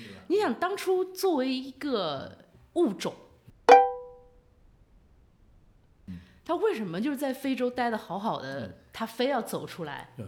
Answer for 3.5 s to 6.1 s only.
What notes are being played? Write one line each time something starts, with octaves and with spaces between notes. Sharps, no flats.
B4 G5